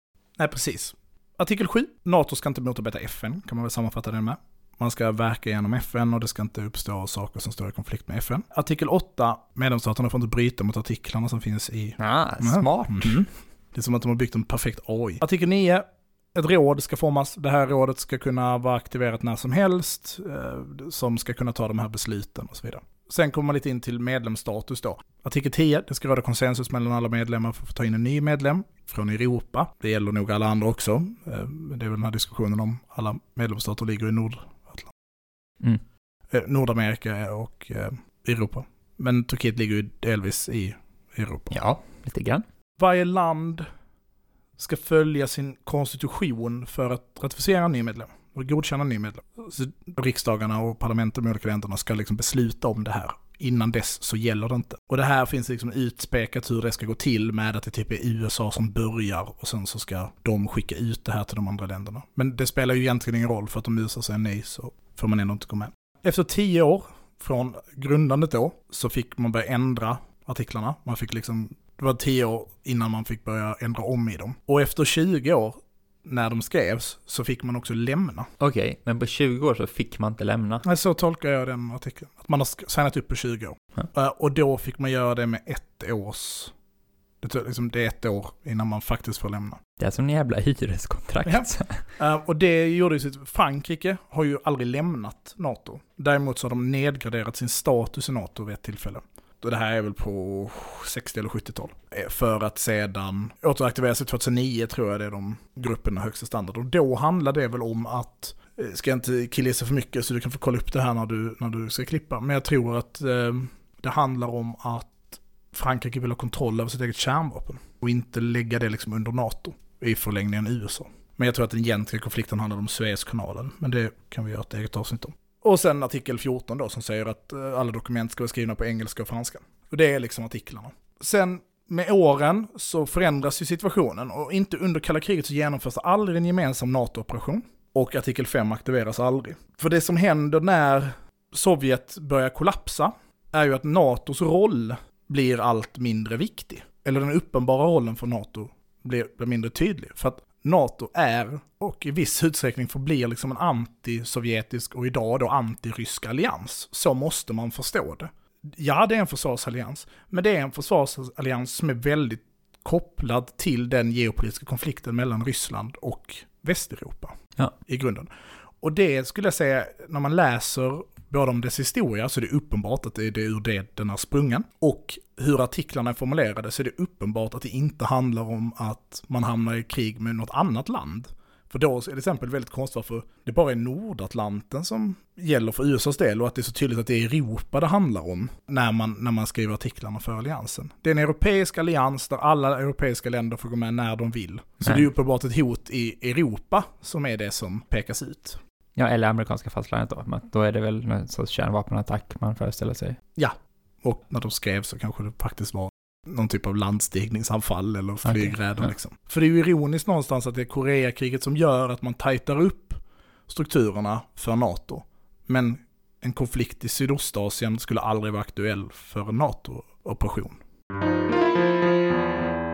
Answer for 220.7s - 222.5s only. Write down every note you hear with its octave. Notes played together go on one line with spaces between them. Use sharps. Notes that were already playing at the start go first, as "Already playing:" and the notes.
Already playing: G2
F3 D#4
A#3 F4
E4
F3
F3
E2
E2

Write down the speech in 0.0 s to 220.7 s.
Nej, precis. Artikel 7. NATO ska inte motarbeta FN, kan man väl sammanfatta det med. Man ska verka genom FN och det ska inte uppstå saker som står i konflikt med FN. Artikel 8. Medlemsstaterna får inte bryta mot artiklarna som finns i Ah, smart. Mhm. Det är som att de har byggt en perfekt AI. Artikel 9. Ett råd ska formas. Det här rådet ska kunna vara aktiverat när som helst. Eh, som ska kunna ta de här besluten och så vidare. Sen kommer man lite in till medlemsstatus då. Artikel 10. Det ska råda konsensus mellan alla medlemmar för att få ta in en ny medlem från Europa. Det gäller nog alla andra också. Eh, det är väl den här diskussionen om alla medlemsstater ligger i Nordatlanten. Mm. Eh, Nordamerika och eh, Europa. Men Turkiet ligger ju delvis i Europa. Ja, lite grann. Varje land ska följa sin konstitution för att ratificera en ny medlem och godkänna en ny medlem. Så riksdagarna och parlamenten i olika länderna ska liksom besluta om det här. Innan dess så gäller det inte. Och det här finns liksom utspekat hur det ska gå till med att det typ är USA som börjar och sen så ska de skicka ut det här till de andra länderna. Men det spelar ju egentligen ingen roll för att om USA säger nej så får man ändå inte gå med. Efter tio år från grundandet då så fick man börja ändra artiklarna. Man fick liksom, det var tio år innan man fick börja ändra om i dem. Och efter 20 år, när de skrevs, så fick man också lämna. Okej, men på 20 år så fick man inte lämna. Nej, så tolkar jag den artikeln. Att man har signat upp på 20 år. Ja. Eh, Och då fick man göra det med ett års Det, liksom, det är ett år innan man faktiskt får lämna. Det är som en jävla hyreskontrakt. Uh, och det gjorde ju sitt... Frankrike har ju aldrig lämnat NATO. Däremot så har de nedgraderat sin status i NATO vid ett tillfälle. Och det här är väl på 60 eller 70-tal. Eh, för att sedan återaktivera sig 2009 tror jag det är de grupperna högsta standard. Och då handlar det väl om att, eh, ska jag inte killgissa för mycket så du kan få kolla upp det här när du, när du ska klippa. Men jag tror att eh, det handlar om att Frankrike vill ha kontroll över sitt eget kärnvapen. Och inte lägga det liksom under NATO. I förlängningen USA. Men jag tror att den egentliga konflikten handlar om Suezkanalen. Men det kan vi göra ett eget avsnitt om. Och sen artikel 14 då som säger att eh, alla dokument ska vara skrivna på engelska och franska. Och det är liksom artiklarna. Sen med åren så förändras ju situationen och inte under kalla kriget så genomförs det aldrig en gemensam NATO-operation. Och artikel 5 aktiveras aldrig. För det som händer när Sovjet börjar kollapsa är ju att NATOs roll blir allt mindre viktig. Eller den uppenbara rollen för NATO blir, blir mindre tydlig. För att NATO är, och i viss utsträckning förblir liksom en anti-sovjetisk och idag då anti-rysk allians. Så måste man förstå det. Ja, det är en försvarsallians, men det är en försvarsallians som är väldigt kopplad till den geopolitiska konflikten mellan Ryssland och Västeuropa Ja. i grunden. Och det skulle jag säga, när man läser både om dess historia så är det uppenbart att det är ur det den är sprungen. Och hur artiklarna är formulerade så är det uppenbart att det inte handlar om att man hamnar i krig med något annat land. För då är det till exempel väldigt konstigt varför det bara är Nordatlanten som gäller för USAs del och att det är så tydligt att det är Europa det handlar om när man, när man skriver artiklarna för alliansen. Det är en europeisk allians där alla europeiska länder får gå med när de vill. Så Nej. det är uppenbart ett hot i Europa som är det som pekas ut. Ja, eller amerikanska fastlandet då. Men då är det väl någon sorts kärnvapenattack man föreställer sig. Och när de skrev så kanske det faktiskt var någon typ av landstigningsanfall eller flygräder ja. liksom. För det är ju ironiskt någonstans att det är Koreakriget som gör att man tajtar upp strukturerna för NATO. Men en konflikt i Sydostasien skulle aldrig vara aktuell för en NATO-operation.